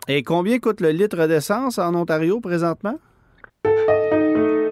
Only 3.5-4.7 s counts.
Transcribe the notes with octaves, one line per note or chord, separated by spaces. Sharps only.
A4
D#5
D#4
A3